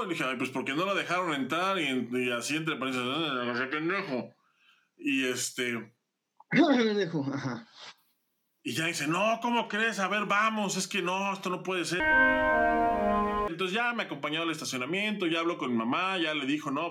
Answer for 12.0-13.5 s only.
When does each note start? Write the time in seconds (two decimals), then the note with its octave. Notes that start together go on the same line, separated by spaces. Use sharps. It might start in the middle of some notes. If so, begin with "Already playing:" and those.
Already playing: D#4
12.11 C4
12.53 A#3
12.95 G#3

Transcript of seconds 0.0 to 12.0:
Le dije, ay, pues porque no la dejaron entrar y, así entre paréntesis, "Ah, ese pendejo. Y este. Pendejo, ajá. Y ya dice, no, ¿cómo crees? A ver, vamos, es que no, esto no puede ser.